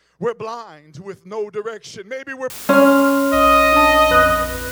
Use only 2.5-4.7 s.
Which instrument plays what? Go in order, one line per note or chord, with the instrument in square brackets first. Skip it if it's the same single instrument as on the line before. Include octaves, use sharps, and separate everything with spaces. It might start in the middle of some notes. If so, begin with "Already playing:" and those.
[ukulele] C#4 [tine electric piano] C6 F6
[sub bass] A#1 [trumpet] D#5
[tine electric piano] D4 A5
F2 B4 F#6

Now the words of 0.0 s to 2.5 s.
we're blind with no direction. Maybe we're